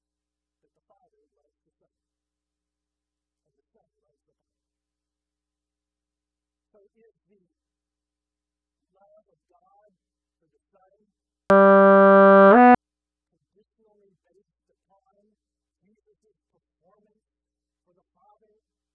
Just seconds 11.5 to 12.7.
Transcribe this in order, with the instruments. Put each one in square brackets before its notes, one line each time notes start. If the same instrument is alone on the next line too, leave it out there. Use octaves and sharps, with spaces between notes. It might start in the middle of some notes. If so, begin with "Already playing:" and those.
Already playing: [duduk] G3
B3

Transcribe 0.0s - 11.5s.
that the Father loves the Son. And the Son loves the Father. So is the love of God for the Son